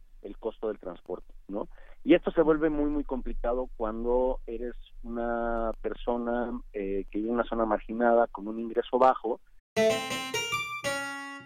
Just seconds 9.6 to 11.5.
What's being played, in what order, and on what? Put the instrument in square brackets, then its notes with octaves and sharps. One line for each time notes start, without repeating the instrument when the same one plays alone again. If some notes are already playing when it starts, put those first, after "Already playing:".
[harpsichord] A3
C4
C4
A#4
D6
C#4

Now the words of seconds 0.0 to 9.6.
el costo del transporte, ¿no? Y esto se vuelve muy, muy complicado cuando eres una persona eh, que vive en una zona marginada con un ingreso bajo